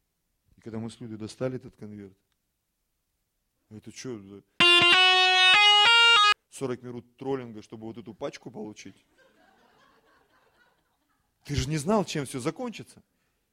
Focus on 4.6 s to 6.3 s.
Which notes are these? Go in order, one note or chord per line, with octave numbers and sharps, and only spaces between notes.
F4
F4
F#4
G#4
A#4
G#4